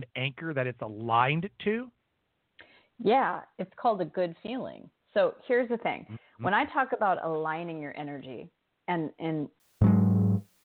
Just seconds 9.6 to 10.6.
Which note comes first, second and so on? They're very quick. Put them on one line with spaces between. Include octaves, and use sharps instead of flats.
G#2 F#3 G#3